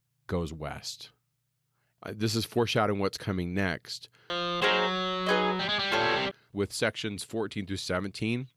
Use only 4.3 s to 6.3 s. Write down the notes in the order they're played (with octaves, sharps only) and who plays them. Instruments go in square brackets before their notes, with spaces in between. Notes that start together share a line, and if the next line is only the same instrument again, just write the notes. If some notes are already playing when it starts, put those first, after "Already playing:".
Already playing: [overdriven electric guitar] F3
[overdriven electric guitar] F#3 [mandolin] A#3 D#4 G#4 C5
[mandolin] D#4 G#4 B4 D#5
[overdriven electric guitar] G3
G#3
G3
[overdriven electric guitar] A2 [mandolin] F4 A4 C#5
[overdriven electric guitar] A#2
B2
C3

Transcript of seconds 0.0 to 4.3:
goes west. Uh, this is foreshadowing what's coming next